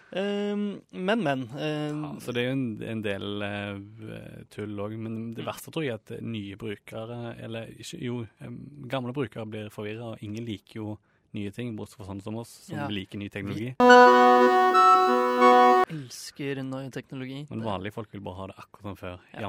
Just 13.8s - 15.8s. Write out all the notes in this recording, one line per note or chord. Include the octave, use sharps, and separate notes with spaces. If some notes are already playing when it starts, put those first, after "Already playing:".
Already playing: B3
F#6
F#4
F#4
F#4 E6
B3
F#4 C#6